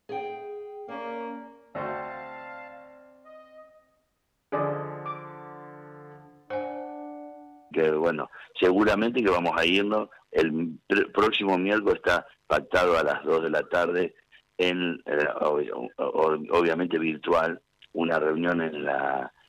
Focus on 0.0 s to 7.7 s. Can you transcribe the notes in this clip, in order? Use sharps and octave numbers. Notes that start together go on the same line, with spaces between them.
G#4 G5
A#3 C#4 D5
D2 C4 F#4 D5 D#5 F5 A5 G6
F6
D#5
D3 F3 G#4 D5 D#5
D6
D4 C5 F#5 G#5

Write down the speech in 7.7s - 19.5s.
que bueno, seguramente que vamos a irnos. El pr- próximo miércoles está pactado a las 2 de la tarde, en eh, ob- ob- obviamente virtual, una reunión en, la,